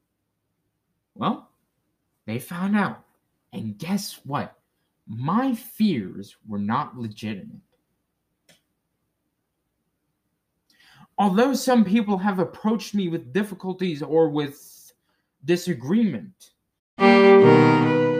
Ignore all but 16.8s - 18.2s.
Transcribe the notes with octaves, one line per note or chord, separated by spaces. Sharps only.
G3 A#3 G4
B2 D#3 A#4
B4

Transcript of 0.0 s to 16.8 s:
Well, they found out. And guess what? My fears were not legitimate. Although some people have approached me with difficulties or with disagreement